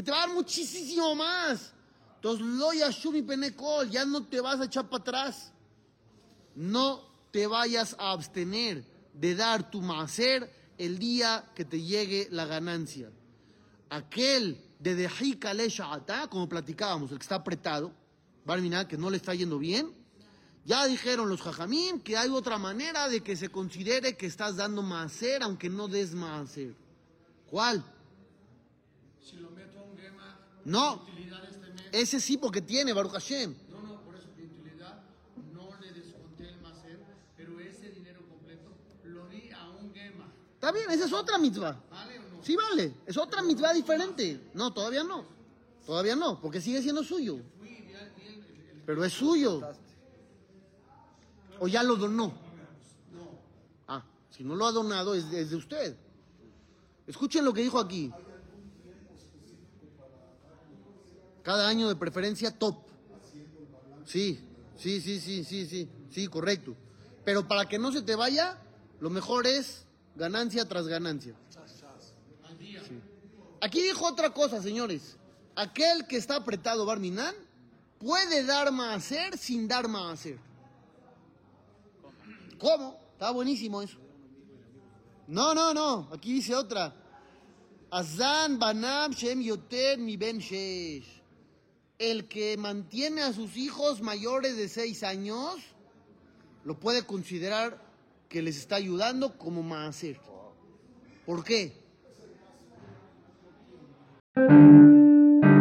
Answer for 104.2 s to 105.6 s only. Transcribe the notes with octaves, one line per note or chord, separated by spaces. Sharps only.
C4
D#2 D3 G3 D4
D3 G3 D#4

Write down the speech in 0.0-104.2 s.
te va a dar muchísimo más. Entonces, lo yashub mi penekol, ya no te vas a echar para atrás. No te vayas a abstener de dar tu macer el día que te llegue la ganancia. Aquel de Dejika Sha'ata, como platicábamos, el que está apretado, Barminá, que no le está yendo bien, ya dijeron los jajamim que hay otra manera de que se considere que estás dando macer aunque no des macer. ¿Cuál? Si lo meto a un Gema, No. este. Ese sí porque tiene, Baruch Hashem. No, no, por eso mi utilidad no le desconté el Maser, pero ese dinero completo lo di a un Gema. Está bien, esa es otra mitzvah. ¿Vale o no? Sí vale, es otra mitzvah diferente. No, todavía no. Todavía no, porque sigue siendo suyo. Pero es suyo. O ya lo donó. No, Ah, si no lo ha donado es de, es de usted. Escuchen lo que dijo aquí. Cada año de preferencia top. Sí, sí, sí, sí, sí, sí, sí, correcto. Pero para que no se te vaya, lo mejor es ganancia tras ganancia. Aquí dijo otra cosa, señores. Aquel que está apretado Barminan puede dar hacer sin dar hacer. ¿Cómo? Está buenísimo eso. No, no, no. Aquí dice otra. Azan Banam Shem Yoter mi Ben Shesh. El que mantiene a sus hijos mayores de seis años lo puede considerar que les está ayudando como maaser. ¿Por qué?